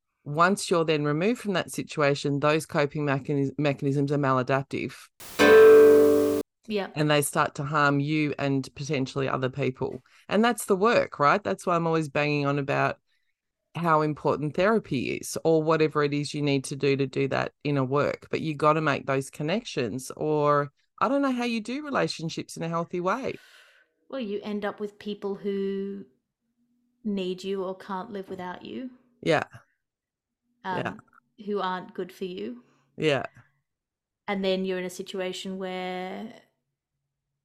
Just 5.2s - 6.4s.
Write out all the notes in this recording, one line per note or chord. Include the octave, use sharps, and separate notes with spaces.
G2 A3 B3 D4 C5 A5